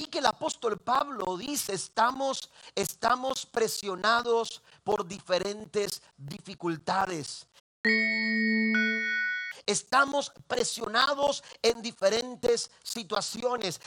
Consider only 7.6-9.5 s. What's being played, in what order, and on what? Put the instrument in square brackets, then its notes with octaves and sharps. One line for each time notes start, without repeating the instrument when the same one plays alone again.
[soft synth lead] A3 [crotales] A#6 B6 C#7
[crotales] F#6